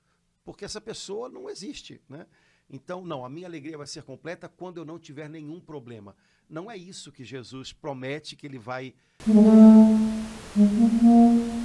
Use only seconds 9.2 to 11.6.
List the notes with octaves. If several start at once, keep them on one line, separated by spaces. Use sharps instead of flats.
A3
G#3
A3
G#3
A#3
A#3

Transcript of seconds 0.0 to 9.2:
Porque essa pessoa não existe, né? Então, não, a minha alegria vai ser completa quando eu não tiver nenhum problema. Não é isso que Jesus promete que ele vai